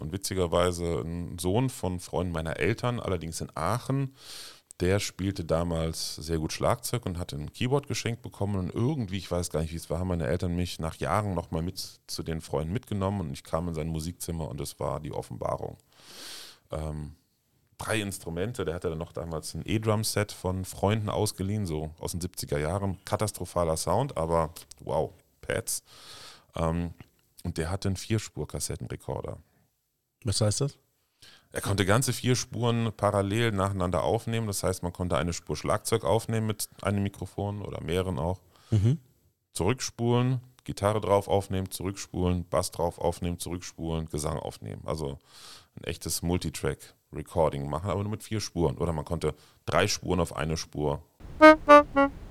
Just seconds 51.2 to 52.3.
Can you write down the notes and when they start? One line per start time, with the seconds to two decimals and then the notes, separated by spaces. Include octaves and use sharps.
51.42 D#4
51.69 D4
51.96 C#4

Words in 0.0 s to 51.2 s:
Und witzigerweise ein Sohn von Freunden meiner Eltern, allerdings in Aachen, der spielte damals sehr gut Schlagzeug und hatte ein Keyboard geschenkt bekommen. Und irgendwie, ich weiß gar nicht, wie es war, haben meine Eltern mich nach Jahren nochmal mit zu den Freunden mitgenommen und ich kam in sein Musikzimmer und es war die Offenbarung. Ähm, drei Instrumente, der hatte dann noch damals ein E-Drum-Set von Freunden ausgeliehen, so aus den 70er Jahren. Katastrophaler Sound, aber wow, Pads. Ähm, und der hatte einen Vierspur-Kassettenrekorder. Was heißt das? Er konnte ganze vier Spuren parallel nacheinander aufnehmen. Das heißt, man konnte eine Spur Schlagzeug aufnehmen mit einem Mikrofon oder mehreren auch. Mhm. Zurückspulen, Gitarre drauf aufnehmen, zurückspulen, Bass drauf aufnehmen, zurückspulen, Gesang aufnehmen. Also ein echtes Multitrack-Recording machen, aber nur mit vier Spuren. Oder man konnte drei Spuren auf eine Spur